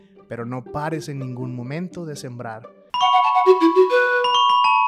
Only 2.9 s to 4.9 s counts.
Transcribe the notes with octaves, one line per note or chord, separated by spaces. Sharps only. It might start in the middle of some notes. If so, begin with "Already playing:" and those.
B5
F#5 C#6
F#5
A5
F#5
F#4
E4
F#4
B4
B5
C#6
B5
A5